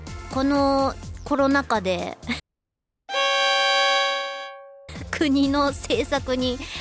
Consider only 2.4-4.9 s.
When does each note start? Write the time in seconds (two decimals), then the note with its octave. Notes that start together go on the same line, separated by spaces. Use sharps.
3.11 C#5 G5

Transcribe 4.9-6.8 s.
国の政策に